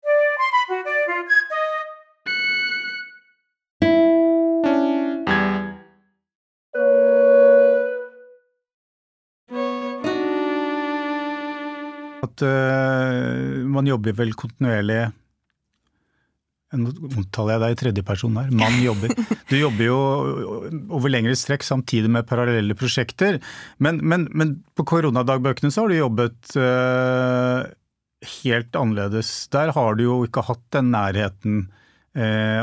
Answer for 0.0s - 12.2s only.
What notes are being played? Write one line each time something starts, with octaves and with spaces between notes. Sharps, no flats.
D5
C6
B5
F#4
D5
F4
G#6
D#5
F#6 C#7
E4
C#4 D4
E2 G3 G#6
A#3 B4 C#5
B3 C#5
D4 D#4 F#4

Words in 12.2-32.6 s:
at uh, man jobber vel kontinuerlig Nå omtaler jeg deg i tredjeperson her. Mann jobber. Du jobber jo over lengre strekk samtidig med parallelle prosjekter. Men, men, men på koronadagbøkene så har du jobbet uh, helt annerledes. Der har du jo ikke hatt den nærheten Uh,